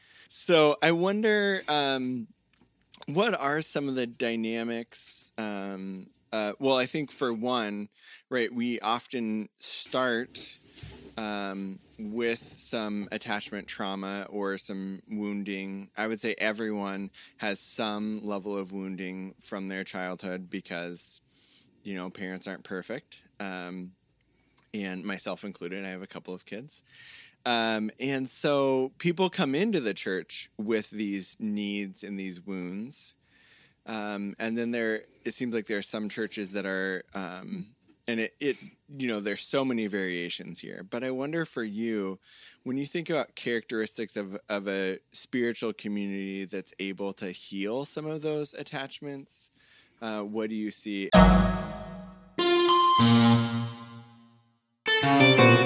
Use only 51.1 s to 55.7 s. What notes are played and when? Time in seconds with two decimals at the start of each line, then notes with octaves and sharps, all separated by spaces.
51.12 G#1 E3 F#3 D#5 G#6
52.39 F4
52.69 C6
52.99 A#2
54.88 A4
55.03 C#3
55.20 C3 D5
55.38 A#2 B3 F#4 C5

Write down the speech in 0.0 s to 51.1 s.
So I wonder, um, what are some of the dynamics? Um, uh, well, I think for one, right, we often start um, with some attachment trauma or some wounding. I would say everyone has some level of wounding from their childhood because, you know, parents aren't perfect. Um, and myself included, I have a couple of kids. Um, and so people come into the church with these needs and these wounds. Um, and then there, it seems like there are some churches that are, um, and it, it, you know, there's so many variations here. But I wonder for you, when you think about characteristics of, of a spiritual community that's able to heal some of those attachments, uh, what do you see?